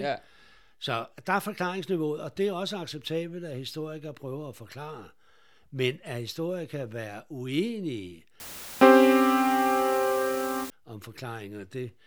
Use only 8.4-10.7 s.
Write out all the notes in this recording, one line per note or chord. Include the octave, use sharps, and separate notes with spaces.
C4 C#4 G4 C5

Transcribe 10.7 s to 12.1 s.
om forklaringerne, det